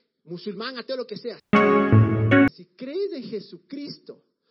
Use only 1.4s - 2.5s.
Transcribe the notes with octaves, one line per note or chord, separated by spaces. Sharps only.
G#3 C#4 F#4 C#5
A2
C#4 F#4 C#5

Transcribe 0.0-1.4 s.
musulmán, ateo, lo que sea.